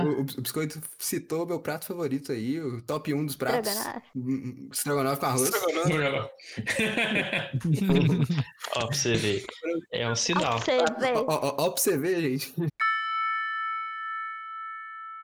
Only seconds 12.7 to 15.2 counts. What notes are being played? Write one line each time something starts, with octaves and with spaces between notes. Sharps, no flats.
E6 A6 C#7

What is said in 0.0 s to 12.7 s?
o, o- Biscoito citou meu prato favorito aí, o top 1 dos pratos. Estrogonofe. Hum, Estrogonofe com arroz. Ó, pra você ver. É um sinal. Ó, ó, ó, ó pra você ver, gente.